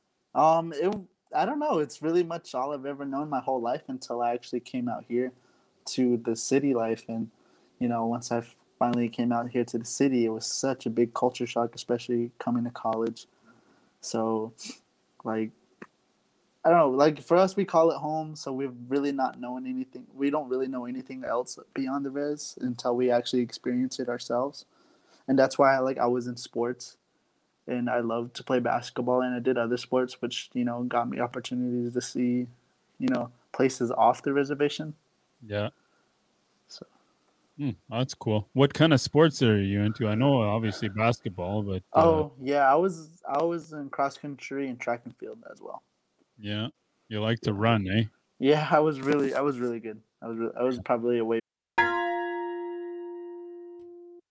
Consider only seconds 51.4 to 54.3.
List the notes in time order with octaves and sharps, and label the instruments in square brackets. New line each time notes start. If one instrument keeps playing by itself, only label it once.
[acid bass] F4 [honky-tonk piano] A#5 G#6 B6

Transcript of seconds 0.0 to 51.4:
Um, it I don't know. It's really much all I've ever known my whole life until I actually came out here to the city life, and you know, once I finally came out here to the city, it was such a big culture shock, especially coming to college. So, like, I don't know. Like for us, we call it home, so we've really not known anything. We don't really know anything else beyond the res until we actually experience it ourselves, and that's why I like I was in sports and I loved to play basketball and I did other sports which you know got me opportunities to see you know places off the reservation Yeah. so Hmm, that's cool. What kind of sports are you into? I know obviously basketball, but uh, oh yeah I was I was in cross country and track and field as well yeah, you like to run, eh? yeah I was really I was really good I was I was probably a way